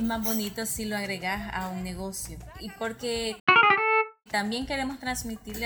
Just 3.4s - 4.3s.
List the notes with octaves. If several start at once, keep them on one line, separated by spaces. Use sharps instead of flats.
F#4
A#4
G#4
G4
A4